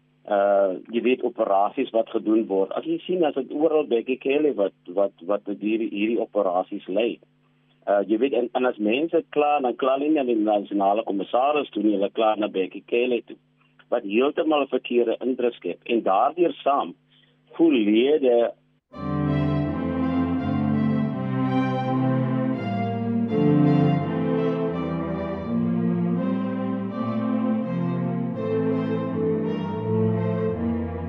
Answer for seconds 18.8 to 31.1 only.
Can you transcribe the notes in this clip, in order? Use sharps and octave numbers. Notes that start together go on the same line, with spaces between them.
E2 D3 G3 C4 D5
E5
F2 E3 A3 C4
F5
G2 D3 A3 C4 F5
E5
C3 G3 C4
G5
C3 E3 A3 C4
A2 G3 A#3 F5
G2 D3 F3 A3 C4 F5
F5
C3 E3 A3 C4
E5
E2 E3 G3 D5
D5
A2 F3 A#3
A2 G3 C4 C5
A#2 A3 C4 D5
C3 F3 A#3 C5
A2 E3 A3 C4 C5
C5
G2 E3 A3
A#4
A2 F3 A3
C5
F2 E3 A#3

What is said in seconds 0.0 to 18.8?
uh jy weet operasies wat gedoen word. As jy sien as dit oral Becky Kelly wat wat wat hierdie hierdie operasies lei. Uh jy weet en, en as mense kla dan kla nie net die nasionale kommissaris toe nie, hulle kla na Becky Kelly toe wat heeltemal 'n verkeerde indruk skep en daardeur saam voel lede